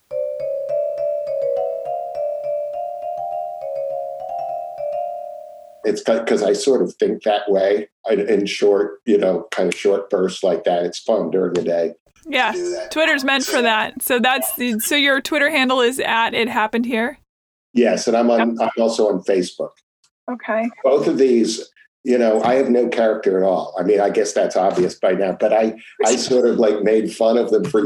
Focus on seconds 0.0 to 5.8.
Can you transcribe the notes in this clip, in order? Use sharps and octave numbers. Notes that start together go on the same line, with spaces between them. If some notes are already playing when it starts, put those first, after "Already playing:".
C5 D5
C#5 D#5
D5 E5
D5 E5
C#5 D#5
B4 C#5
E5 F#5
D#5 F5
D5 E5
D5 E5
D#5 F5
D#5 F5
F5 G5
D#5 F5
C#5 D#5
C#5 D#5
D#5 F5
E5 F#5
F5 G5
E5 F#5
D#5 F5
D5 E5
D#5 F5